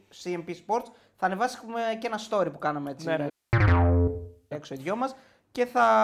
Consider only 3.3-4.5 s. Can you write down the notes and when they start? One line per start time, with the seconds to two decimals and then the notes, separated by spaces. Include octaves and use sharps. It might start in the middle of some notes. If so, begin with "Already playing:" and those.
3.53 A#2
3.60 G#2
3.68 F2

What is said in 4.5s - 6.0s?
έξω οι δυο μας και θα